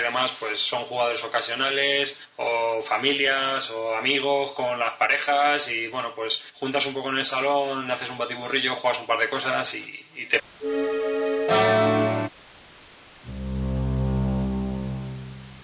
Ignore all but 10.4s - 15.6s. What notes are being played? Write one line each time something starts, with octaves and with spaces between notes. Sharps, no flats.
C#4 A4 D#5
A2 F3 F#3 A3 D4 E5 D6 E6
C2 C3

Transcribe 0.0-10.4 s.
y demás, pues son jugadores ocasionales, o familias, o amigos con las parejas, y bueno, pues juntas un poco en el salón, haces un batiburrillo, juegas un par de cosas y, te